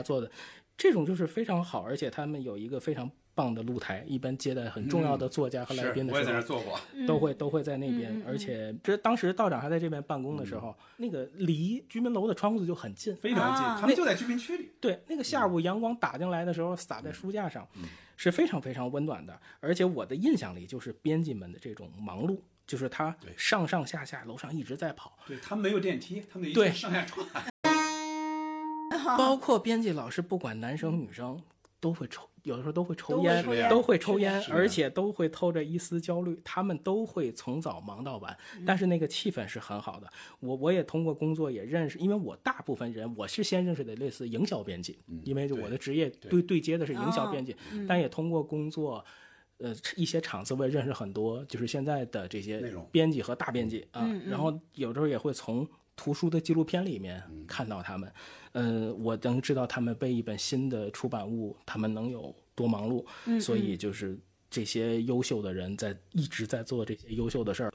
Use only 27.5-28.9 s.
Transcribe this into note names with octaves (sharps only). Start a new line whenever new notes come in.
D#4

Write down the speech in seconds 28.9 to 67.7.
包括编辑老师，不管男生女生。都会抽，有的时候都会抽都会烟，抽烟都会抽烟，而且都会透着一丝焦虑。他们都会从早忙到晚，但是那个气氛是很好的。我我也通过工作也认识，因为我大部分人我是先认识的类似营销编辑，因为我的职业对对接的是营销编辑，但也通过工作。呃，一些场次我也认识很多，就是现在的这些编辑和大编辑啊，嗯嗯然后有时候也会从图书的纪录片里面看到他们，呃，我能知道他们背一本新的出版物，他们能有多忙碌，所以就是。这些优秀的人在一直在做这些优秀的事儿。